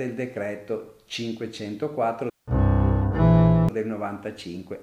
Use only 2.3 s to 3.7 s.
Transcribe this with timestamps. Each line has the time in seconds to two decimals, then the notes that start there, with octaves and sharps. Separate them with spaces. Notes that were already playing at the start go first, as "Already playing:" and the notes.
2.48 C2 G2
3.14 A#1 E3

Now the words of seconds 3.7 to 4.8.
del 95,